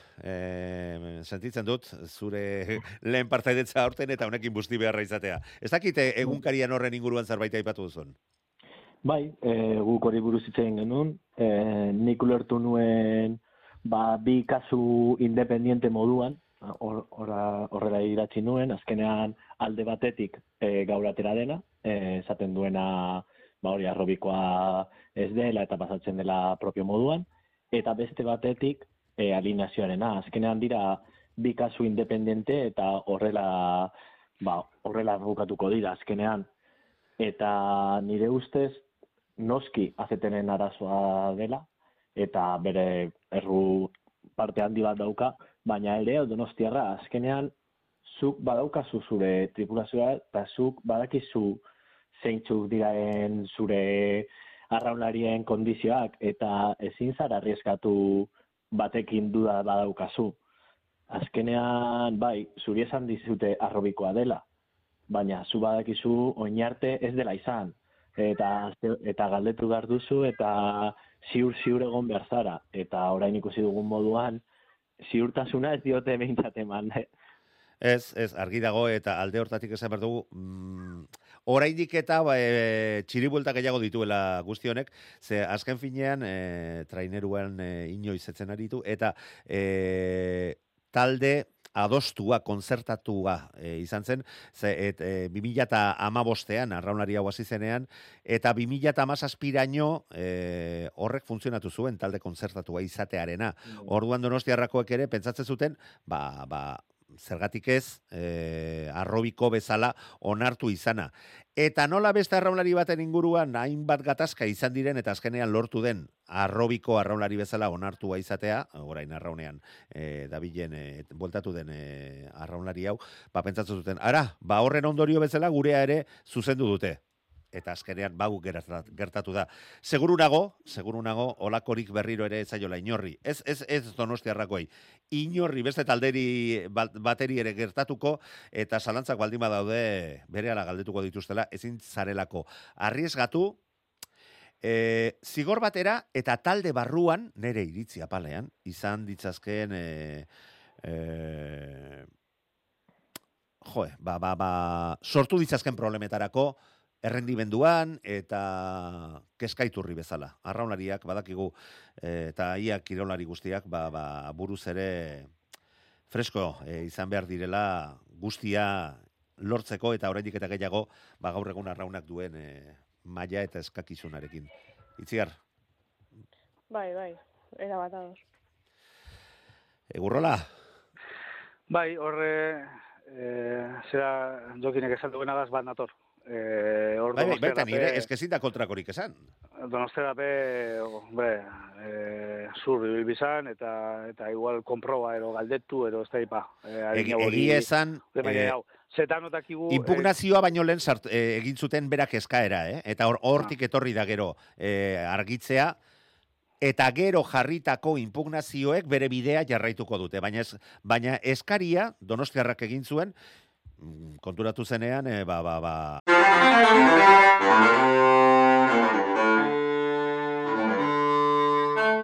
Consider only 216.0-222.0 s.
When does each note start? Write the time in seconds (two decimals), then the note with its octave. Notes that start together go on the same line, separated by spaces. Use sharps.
216.07 F3
216.18 G3
216.29 F3
216.40 C4
216.51 A#3
216.62 A3
216.73 C3
216.84 E3
216.95 G3
217.06 G3
217.16 G3
217.39 G2
217.49 A2
217.60 A#2
217.71 C3
218.65 C3
218.70 A#2
218.80 A2
218.91 G2
219.02 G2
219.13 A2
219.35 D3
220.44 A2
220.55 A2
220.66 G2
220.77 D3
221.74 A3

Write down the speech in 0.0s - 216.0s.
eh, sentitzen dut, zure lehen partaidetza aurten eta honekin busti beharra izatea. Ez dakite egunkarian horren inguruan zerbait aipatu duzun? Bai, e, guk hori buruz itzen genuen, e, nik ulertu nuen ba, bi kasu independiente moduan, horrela or, nuen, azkenean alde batetik e, gauratera dena, e, esaten duena ba, hori arrobikoa ez dela eta pasatzen dela propio moduan, eta beste batetik e, alineazioarena, azkenean dira bi kasu independiente eta horrela ba, horrela bukatuko dira azkenean. Eta nire ustez, noski azetenen arazoa dela, eta bere erru parte handi bat dauka, baina ere donostiarra azkenean zuk badaukazu zure tripulazioa eta zuk badakizu zeintzuk diraen zure arraunlarien kondizioak eta ezin zara arrieskatu batekin duda badaukazu. Azkenean, bai, zuri esan dizute arrobikoa dela, baina zu badakizu oinarte ez dela izan eta eta galdetu behar duzu eta ziur ziur egon behar zara eta orain ikusi dugun moduan ziurtasuna ez diote behintzat eman. Ez, ez, argi dago eta alde hortatik esan behar dugu, mm, oraindik eta ba, e, txiribuelta gehiago dituela guzti honek, ze azken finean e, traineruan e, inoiz etzen aritu, eta e, talde adostua, konzertatua e, izan zen, ze, et, e, 2000 eta amabostean, arraunari hau zenean, eta 2000 eta amazazpiraino e, horrek funtzionatu zuen talde konzertatua izatearena. Mm. Orduan donostiarrakoek ere, pentsatzen zuten, ba, ba, zergatik ez, e, arrobiko bezala onartu izana. Eta nola beste arraunlari baten inguruan, hainbat gatazka izan diren, eta azkenean lortu den, arrobiko arraunlari bezala onartua izatea, orain arraunean, e, dabilen, e, voltatu den e, arraunlari hau, ba, pentsatzen zuten, ara, ba, horren ondorio bezala, gurea ere zuzendu dute. Eta azkenean bau gertat- gertatu da. Seguru nago, seguru nago, olakorik berriro ere zaiola inorri. Ez, ez, ez donostiarrakoi. Inorri beste talderi bat- bateri ere gertatuko, eta zalantzak baldin badaude bere ala galdetuko dituztela, ezin zarelako. Arriesgatu, E, zigor batera eta talde barruan, nere iritzi apalean, izan ditzazkeen e, e, joe, ba, ba, ba, sortu ditzazken problemetarako errendimenduan eta keskaiturri bezala. Arraunlariak badakigu e, eta ia kirolari guztiak ba, ba, buruz ere fresko e, izan behar direla guztia lortzeko eta oraindik eta gehiago ba, gaur egun arraunak duen e, maila eta eskakizunarekin. Itziar, Bai, bai, era bat ados. egurrola, Bai, horre, e, zera, jokinek esan duena daz bat nator. E, hor bai, bai, baita nire, ez que ezin da kontrakorik esan. Donostiara be, hombre, e, zur ibilbizan, eta, eta igual konproba, ero galdetu, ero ez da ipa. E, Egi, esan, eh, Zetan otakigu... Impugnazioa baino lehen sart, eh, egin zuten berak eskaera, eh? eta hor- hortik etorri da gero eh, argitzea, eta gero jarritako impugnazioek bere bidea jarraituko dute, baina, ez, baina eskaria donostiarrak egin zuen, konturatu zenean, eh, ba, ba, ba,